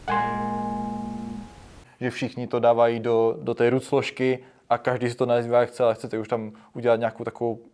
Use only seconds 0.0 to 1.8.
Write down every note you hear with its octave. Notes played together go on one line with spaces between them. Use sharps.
A#2 G#3 A#3 F#5 G#5 C6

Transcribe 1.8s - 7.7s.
že, všichni to dávají do, do té root složky a každý si to nazývá jak chce, ale chcete už tam udělat nějakou takovou,